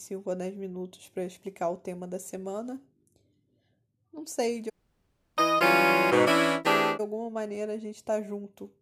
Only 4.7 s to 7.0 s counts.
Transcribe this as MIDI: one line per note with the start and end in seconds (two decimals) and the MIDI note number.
5.38 5.56 52
5.38 5.56 75
5.61 6.09 52
5.61 6.09 54
5.61 6.09 55
5.61 6.09 61
5.61 6.09 65
6.11 6.26 44
6.11 6.26 47
6.26 6.55 52
6.26 6.55 61
6.26 6.55 62
6.26 6.55 64
6.65 6.92 52
6.65 6.92 57
6.65 6.92 60
6.65 6.92 62
6.65 6.92 67
6.65 6.92 68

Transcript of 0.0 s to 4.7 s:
5 a 10 minutos para explicar o tema da semana. Não sei, de